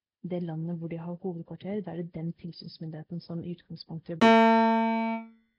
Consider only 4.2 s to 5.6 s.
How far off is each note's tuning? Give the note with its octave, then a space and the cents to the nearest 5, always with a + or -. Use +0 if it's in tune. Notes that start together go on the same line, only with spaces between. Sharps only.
A3 +45